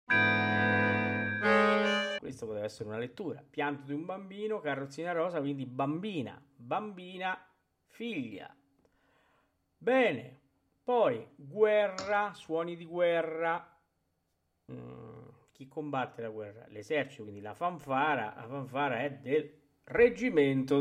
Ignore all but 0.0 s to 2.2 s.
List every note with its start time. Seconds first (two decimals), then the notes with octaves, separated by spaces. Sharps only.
0.10 G#2 D3 E3 B3 G6 G#6 D7
1.43 G#3 A4 C#5 G5
1.82 D5